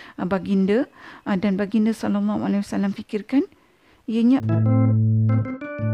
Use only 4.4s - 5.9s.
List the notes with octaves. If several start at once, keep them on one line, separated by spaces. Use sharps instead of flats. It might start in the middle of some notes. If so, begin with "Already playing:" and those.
Already playing: A2
E3 E4
C4
C4
C4
D4
A2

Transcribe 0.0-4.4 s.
uh, baginda dan baginda sallallahu alaihi wasallam fikirkan ianya